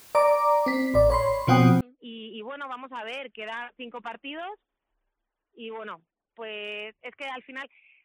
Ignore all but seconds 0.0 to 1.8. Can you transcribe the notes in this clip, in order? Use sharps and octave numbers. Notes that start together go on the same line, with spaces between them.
D5 A#5 D6
C4 B6
A1 D5
C#5 B5 C6
B2 F3 C4 F#5 G5 D#6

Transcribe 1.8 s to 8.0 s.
Y, y bueno, vamos a ver, quedan cinco partidos y bueno, pues es que al final